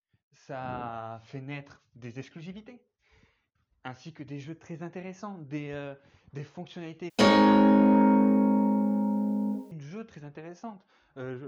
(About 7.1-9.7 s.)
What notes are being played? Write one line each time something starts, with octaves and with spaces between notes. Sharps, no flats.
G#3 C4 D#4 A#4 C#5